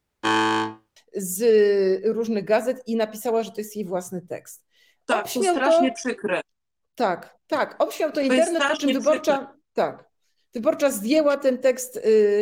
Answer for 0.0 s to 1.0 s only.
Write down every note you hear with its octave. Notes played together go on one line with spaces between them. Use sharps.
A2